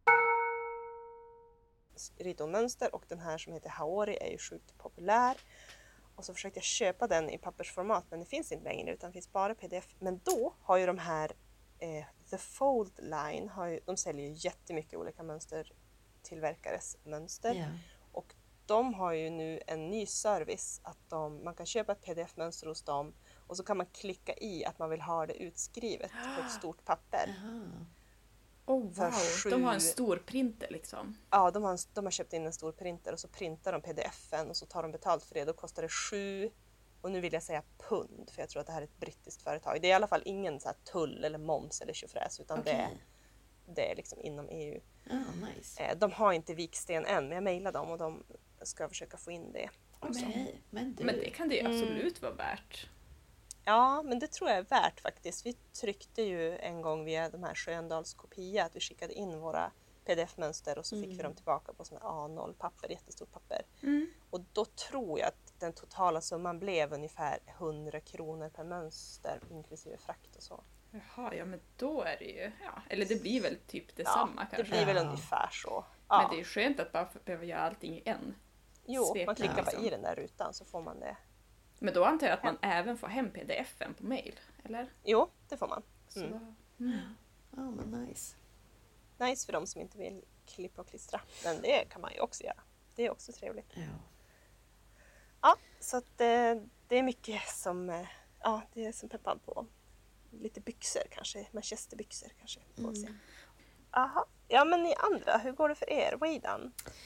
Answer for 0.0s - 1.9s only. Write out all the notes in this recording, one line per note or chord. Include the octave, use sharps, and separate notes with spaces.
A#4 G#5 A#5 E6 F#6 C#7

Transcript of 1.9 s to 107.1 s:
ritar hon mönster och den här som heter haori är ju sjukt populär. Och så försökte jag köpa den i pappersformat men det finns inte längre utan det finns bara pdf. Men då har ju de här eh, The Fold Line, har ju, de säljer ju jättemycket olika mönstertillverkares mönster. Ja. Och de har ju nu en ny service att de, man kan köpa ett pdf-mönster hos dem och så kan man klicka i att man vill ha det utskrivet på ett stort papper. Jaha. Oh wow, sju- de har en stor printer liksom. Ja, de har, en- de har köpt in en stor printer och så printar de pdf-en och så tar de betalt för det. Då kostar det sju, och nu vill jag säga pund, för jag tror att det här är ett brittiskt företag. Det är i alla fall ingen så här tull eller moms eller tjofräs, utan det, Okej. det är liksom inom EU. Ja, nice. Eh, De har inte viksten än, men jag mejlade dem och de ska försöka få in det. Okej, men du. Men det kan det ju Mm. absolut vara värt. Ja, men det tror jag är värt faktiskt. Vi tryckte ju en gång via de här Sköndals kopia att vi skickade in våra pdf-mönster och så fick vi dem tillbaka på sån här A0-papper, jättestort papper. Mm. Och då tror jag att den totala summan blev ungefär 100 kronor per mönster inklusive frakt och så. Jaha, ja men då är det ju, ja, eller det blir väl typ detsamma ja, det kanske. blir väl Ja. ungefär så. Ja. Men det är skönt att bara behöva göra allting i en. jo, svep man klickar bara liksom. i den där rutan så får man det. Men då antar jag att man även får hem pdf-en på mail, eller? Jo, det får man. Mm. mm. Ja, men nice. Nice för de som inte vill klippa och klistra. Men det kan man ju också göra. Det är också trevligt. Ja. Ja, så att eh, det är mycket som, eh, ja, det är som peppad på. Lite byxor kanske, manchesterbyxor kanske. Får vi se. Aha. Ja, men ni andra, hur går det för er? Waydan?